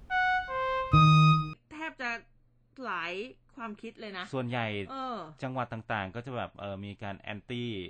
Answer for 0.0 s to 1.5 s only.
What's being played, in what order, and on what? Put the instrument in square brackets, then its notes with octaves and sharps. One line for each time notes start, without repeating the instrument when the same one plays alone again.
[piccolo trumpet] F#5
C5
[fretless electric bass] D#3 [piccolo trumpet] D#6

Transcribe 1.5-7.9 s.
แทบจะหลายความคิดเลยนะ ส่วนใหญ่เออจังหวัดต่างๆ ก็จะแบบเออมีการแอนตี้